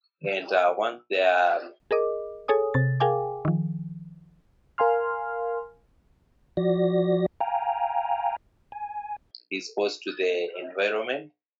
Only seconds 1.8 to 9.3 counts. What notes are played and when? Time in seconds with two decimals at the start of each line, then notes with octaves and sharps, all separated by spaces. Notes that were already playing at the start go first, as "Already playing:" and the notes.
1.91 G#4 A#4 D#5 D6
2.48 G#4 A4 C#5 G#5 D#6
2.74 C3 A6
3.00 G#4 A#4 F5 G5 G#5 D6
3.45 D#3 F3
4.78 A#4 F5 G#5 C6 F6
6.57 F3 F#4 D5 A#6
7.41 F5 G5 G#5 A#5
8.72 G#5